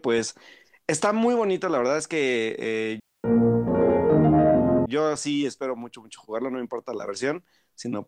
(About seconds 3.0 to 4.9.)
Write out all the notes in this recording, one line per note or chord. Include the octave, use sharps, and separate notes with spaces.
A#1 A#2 A#3 A#4
F2 F3 G#3 C#5
A#4
G#4
A#4
D#2 D#3 G#3 D#5
F5
D#5
F1 F2 F3 G#3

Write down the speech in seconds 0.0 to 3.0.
pues está muy bonito, la verdad es que eh,